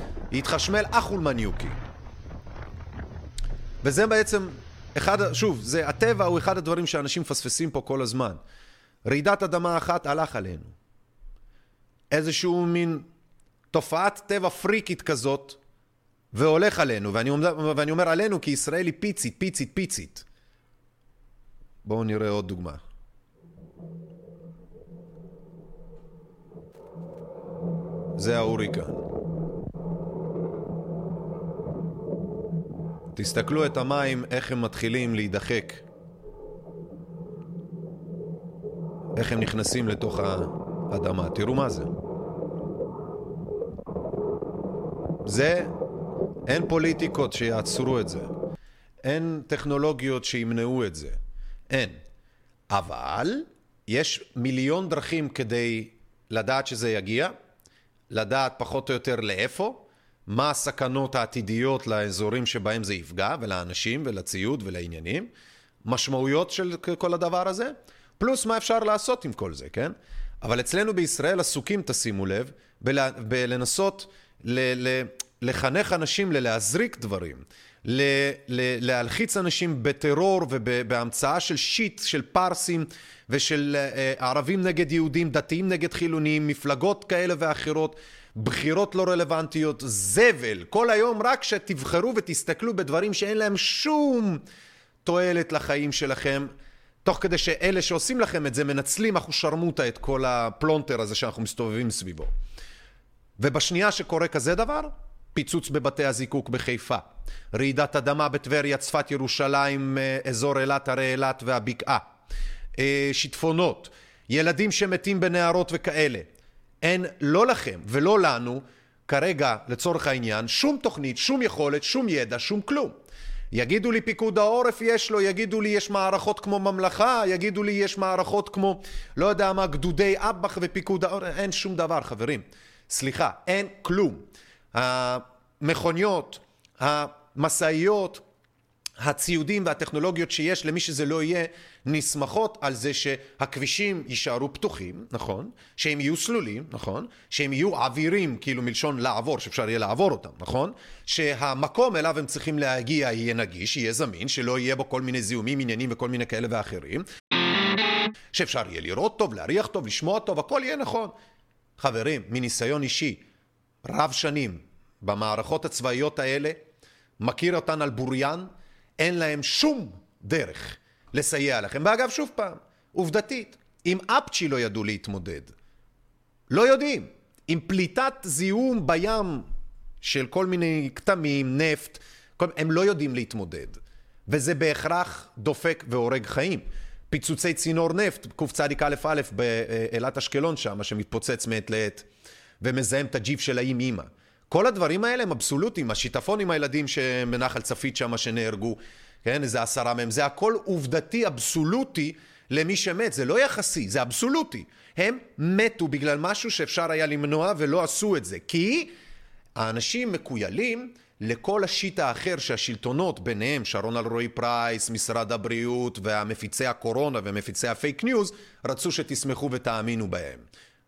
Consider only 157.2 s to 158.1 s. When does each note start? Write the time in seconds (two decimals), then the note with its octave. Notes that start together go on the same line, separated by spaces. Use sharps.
157.32 C3 F3
157.54 A2 G3
157.78 A3 G#4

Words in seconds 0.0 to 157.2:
יתחשמל אחול מניוקי. וזה בעצם אחד, שוב, זה, הטבע הוא אחד הדברים שאנשים מפספסים פה כל הזמן. רעידת אדמה אחת הלך עלינו. איזשהו מין תופעת טבע פריקית כזאת, והולך עלינו, ואני אומר, ואני אומר עלינו כי ישראל היא פיצית, פיצית, פיצית. בואו נראה עוד דוגמה. זה ההוריקן. תסתכלו את המים, איך הם מתחילים להידחק. איך הם נכנסים לתוך האדמה. תראו מה זה. זה, אין פוליטיקות שיעצרו את זה. אין טכנולוגיות שימנעו את זה. אין. אבל יש מיליון דרכים כדי לדעת שזה יגיע, לדעת פחות או יותר לאיפה, מה הסכנות העתידיות לאזורים שבהם זה יפגע, ולאנשים, ולציוד, ולעניינים, משמעויות של כל הדבר הזה, פלוס מה אפשר לעשות עם כל זה, כן? אבל אצלנו בישראל עסוקים, תשימו לב, בל, בלנסות ל, ל, לחנך אנשים ללהזריק דברים, ל, ל, להלחיץ אנשים בטרור ובהמצאה של שיט, של פרסים ושל uh, ערבים נגד יהודים, דתיים נגד חילונים, מפלגות כאלה ואחרות. בחירות לא רלוונטיות, זבל, כל היום רק שתבחרו ותסתכלו בדברים שאין להם שום תועלת לחיים שלכם, תוך כדי שאלה שעושים לכם את זה מנצלים אחו שרמוטה את כל הפלונטר הזה שאנחנו מסתובבים סביבו. ובשנייה שקורה כזה דבר, פיצוץ בבתי הזיקוק בחיפה, רעידת אדמה בטבריה, צפת, ירושלים, אה, אזור אילת, הרי אילת והבקעה, אה, שיטפונות, ילדים שמתים בנהרות וכאלה. אין לא לכם ולא לנו כרגע, לצורך העניין, שום תוכנית, שום יכולת, שום ידע, שום כלום. יגידו לי פיקוד העורף יש לו, יגידו לי יש מערכות כמו ממלכה, יגידו לי יש מערכות כמו, לא יודע מה, גדודי אב"ח ופיקוד העורף, אין שום דבר חברים. סליחה, אין כלום. המכוניות, המשאיות, הציודים והטכנולוגיות שיש למי שזה לא יהיה, נסמכות על זה שהכבישים יישארו פתוחים, נכון? שהם יהיו סלולים, נכון? שהם יהיו עבירים, כאילו מלשון לעבור, שאפשר יהיה לעבור אותם, נכון? שהמקום אליו הם צריכים להגיע יהיה נגיש, יהיה זמין, שלא יהיה בו כל מיני זיהומים, עניינים וכל מיני כאלה ואחרים,